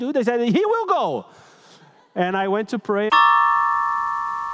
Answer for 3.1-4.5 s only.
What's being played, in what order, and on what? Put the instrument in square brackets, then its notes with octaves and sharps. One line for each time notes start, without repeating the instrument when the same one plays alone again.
[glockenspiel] A#5 C#6 D6 E6 A6